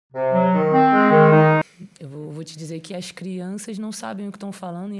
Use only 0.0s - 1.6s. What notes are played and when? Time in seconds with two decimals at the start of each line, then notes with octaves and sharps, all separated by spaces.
0.13 C3
0.32 F#3
0.52 D#3
0.71 C4
0.91 G#3
1.10 D#3
1.30 D#4